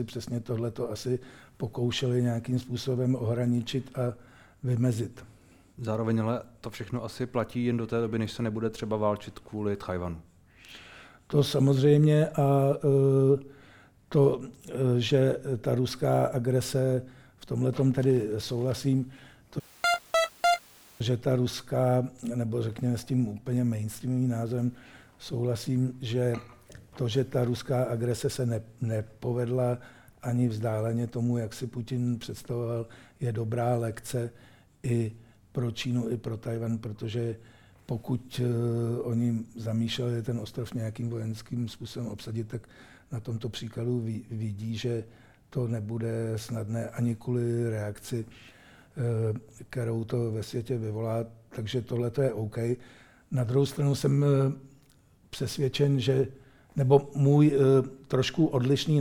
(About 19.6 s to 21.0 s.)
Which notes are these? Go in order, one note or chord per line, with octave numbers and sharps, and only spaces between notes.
F5
E5
F5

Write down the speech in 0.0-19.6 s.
přesně tohleto asi pokoušeli nějakým způsobem ohraničit a vymezit. Zároveň ale to všechno asi platí jen do té doby, než se nebude třeba válčit kvůli Tchajvanu. To samozřejmě a e, to, e, že ta ruská agrese, v tomhle tedy souhlasím, to,